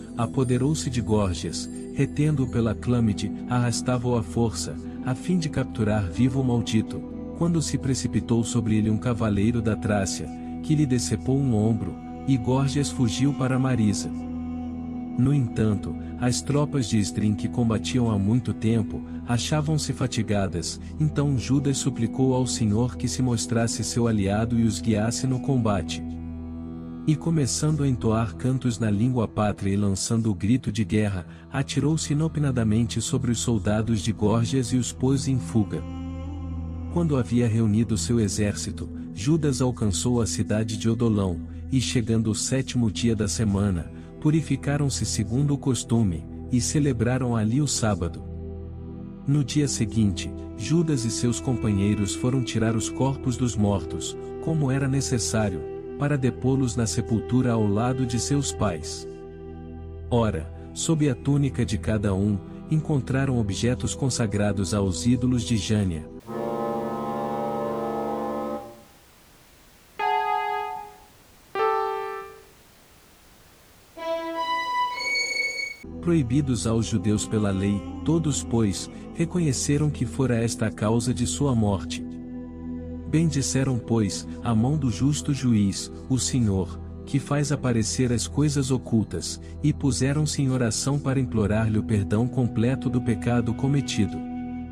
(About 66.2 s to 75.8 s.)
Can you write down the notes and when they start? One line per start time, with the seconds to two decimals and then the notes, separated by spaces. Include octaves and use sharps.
66.23 D2 A#2
69.99 G#4 F#5 G#5 A5
71.55 G4 A4
73.99 E4
74.36 B5
74.98 C#7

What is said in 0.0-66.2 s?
apoderou-se de Gorgias, retendo-o pela clâmide, arrastava-o à força, a fim de capturar vivo o maldito, quando se precipitou sobre ele um cavaleiro da Trácia, que lhe decepou um ombro, e Gorgias fugiu para Marisa. No entanto, as tropas de Estrim que combatiam há muito tempo, achavam-se fatigadas, então Judas suplicou ao Senhor que se mostrasse seu aliado e os guiasse no combate. E começando a entoar cantos na língua pátria e lançando o grito de guerra, atirou-se inopinadamente sobre os soldados de Górgias e os pôs em fuga. Quando havia reunido seu exército, Judas alcançou a cidade de Odolão, e chegando o sétimo dia da semana, purificaram-se segundo o costume, e celebraram ali o sábado. No dia seguinte, Judas e seus companheiros foram tirar os corpos dos mortos, como era necessário, para depô-los na sepultura ao lado de seus pais. Ora, sob a túnica de cada um, encontraram objetos consagrados aos ídolos de Jânia,